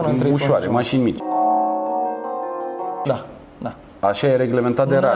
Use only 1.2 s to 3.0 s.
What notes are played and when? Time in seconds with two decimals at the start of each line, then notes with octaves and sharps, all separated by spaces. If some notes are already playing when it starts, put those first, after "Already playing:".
Already playing: F#3 C4 D#4 F#4
1.31 A3
1.50 C#4
1.68 F#3
1.86 A#3
2.05 C5
2.24 C4
2.42 F4
2.60 C4
2.79 F#3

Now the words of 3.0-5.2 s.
Da. da. Așa e reglementat de rar.